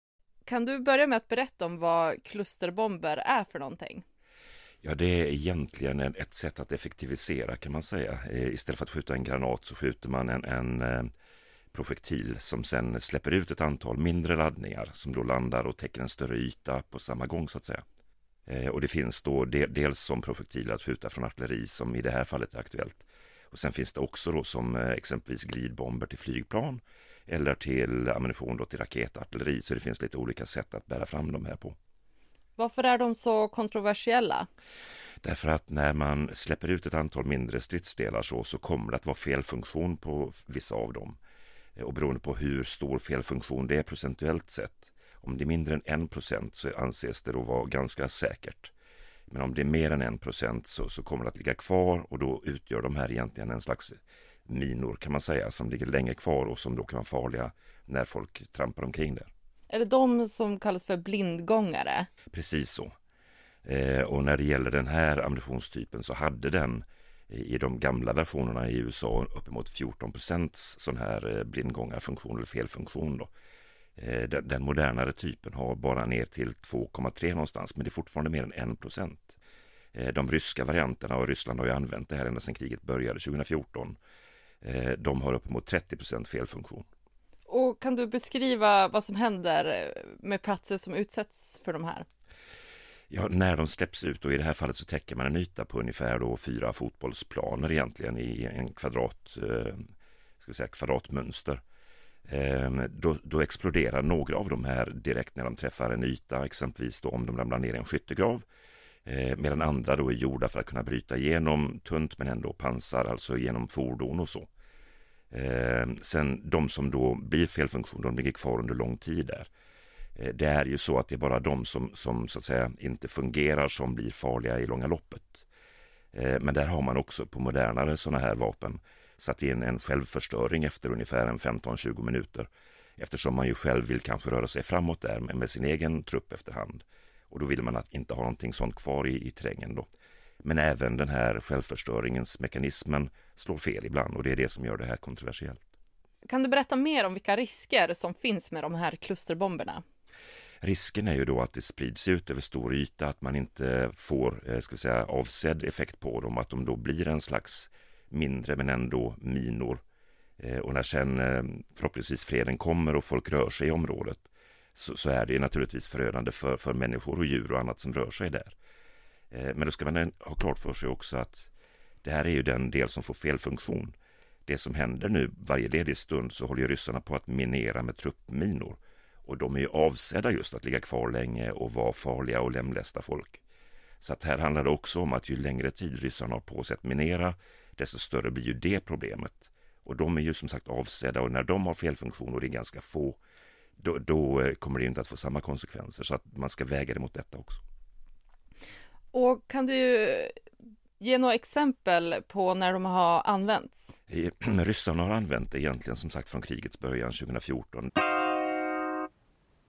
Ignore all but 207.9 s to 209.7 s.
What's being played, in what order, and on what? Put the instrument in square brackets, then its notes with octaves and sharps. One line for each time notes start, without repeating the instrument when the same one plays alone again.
[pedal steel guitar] D#4 F#4 C5 D#5 F5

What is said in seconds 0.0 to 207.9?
Kan du börja med att berätta om vad klusterbomber är för någonting? Ja, det är egentligen ett sätt att effektivisera kan man säga. Eh, istället för att skjuta en granat så skjuter man en, en eh, projektil som sen släpper ut ett antal mindre laddningar som då landar och täcker en större yta på samma gång så att säga. Eh, och det finns då dels som projektiler att skjuta från artilleri som i det här fallet är aktuellt. Och sen finns det också då som exempelvis glidbomber till flygplan eller till ammunition då till raketartilleri. Så det finns lite olika sätt att bära fram de här på. Varför är de så kontroversiella? Därför att när man släpper ut ett antal mindre stridsdelar så, så kommer det att vara felfunktion på vissa av dem. Och beroende på hur stor felfunktion det är procentuellt sett. Om det är mindre än en procent så anses det då vara ganska säkert. Men om det är mer än en procent så, så kommer det att ligga kvar och då utgör de här egentligen en slags minor kan man säga som ligger längre kvar och som då kan vara farliga när folk trampar omkring där. Är det de som kallas för blindgångare? Precis så. Eh, och när det gäller den här ammunitionstypen så hade den i de gamla versionerna i USA uppemot 14 procents sån här eh, blindgångarfunktion eller felfunktion. Då. Eh, den, den, modernare typen har bara ner till 2,3 någonstans men det är fortfarande mer än 1 procent. Eh, de ryska varianterna och Ryssland har ju använt det här ända sedan kriget började 2014 Eh, de har uppemot 30 procent felfunktion. Och kan du beskriva vad som händer med platser som utsätts för de här? Ja, när de släpps ut och i det här fallet så täcker man en yta på ungefär då fyra fotbollsplaner egentligen i en kvadrat, ska vi säga kvadratmönster. Ehm, då, då, exploderar några av de här direkt när de träffar en yta, exempelvis då om de ramlar ner i en skyttegrav ehm, medan andra då är gjorda för att kunna bryta igenom tunt men ändå pansar, alltså genom fordon och så. Ehm, sen de som då blir felfunktion, de ligger kvar under lång tid där. Det är ju så att det är bara de som, som så att säga inte fungerar som blir farliga i långa loppet. Eh, men där har man också på modernare sådana här vapen satt in en självförstöring efter ungefär en 15-20 minuter. Eftersom man ju själv vill kanske röra sig framåt där med, med sin egen trupp efterhand. Och då vill man att inte ha någonting sånt kvar i, i terrängen då. Men även den här självförstöringens mekanismen slår fel ibland och det är det som gör det här kontroversiellt. Kan du berätta mer om vilka risker som finns med de här klusterbomberna? Risken är ju då att det sprids ut över stor yta, att man inte får eh, ska säga, avsedd effekt på dem, att de då blir en slags mindre men ändå minor. Eh, och när sen eh, förhoppningsvis freden kommer och folk rör sig i området så, så, är det naturligtvis förödande för, för människor och djur och annat som rör sig där. Men då ska man ha klart för sig också att det här är ju den del som får fel funktion. Det som händer nu varje ledig stund så håller ju ryssarna på att minera med truppminor. Och de är ju avsedda just att ligga kvar länge och vara farliga och lemlästa folk. Så att här handlar det också om att ju längre tid ryssarna har på sig att minera, desto större blir ju det problemet. Och de är ju som sagt avsedda och när de har felfunktioner, och det är ganska få, då, då eh, kommer det inte att få samma konsekvenser. Så att man ska väga det mot detta också. Och kan du ge några exempel på när de har använts? Ryssarna har använt det egentligen som sagt från krigets början 2014.